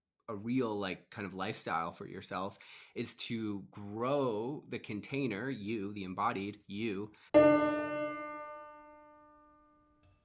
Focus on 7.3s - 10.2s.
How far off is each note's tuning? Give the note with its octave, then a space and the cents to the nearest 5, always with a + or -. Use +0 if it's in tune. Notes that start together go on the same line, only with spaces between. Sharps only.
D4 +30